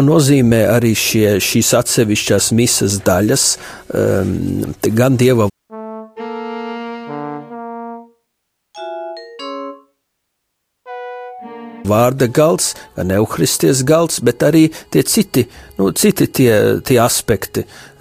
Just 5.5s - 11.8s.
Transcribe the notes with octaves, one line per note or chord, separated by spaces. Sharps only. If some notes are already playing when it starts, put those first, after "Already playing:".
A3
A#3 A4
D3
A#3
F4 F#4 E5 G#5
A#4
C#4 G#4 C#5 C6 E6
B4 F#5
D3 A#3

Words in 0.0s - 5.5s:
nozīmē arī šie, šīs atsevišķās misas daļas, gan dieva